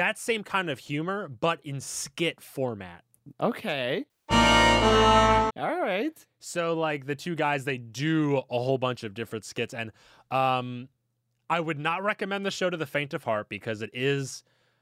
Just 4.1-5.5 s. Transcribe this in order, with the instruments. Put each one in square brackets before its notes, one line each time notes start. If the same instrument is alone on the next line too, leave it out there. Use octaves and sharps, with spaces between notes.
[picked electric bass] A1 A#3 [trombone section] E3 F3 [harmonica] D#4 A#4 D5
[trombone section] A3 [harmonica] C4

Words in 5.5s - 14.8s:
All right. So like the two guys, they do a whole bunch of different skits, and um, I would not recommend the show to the faint of heart because it is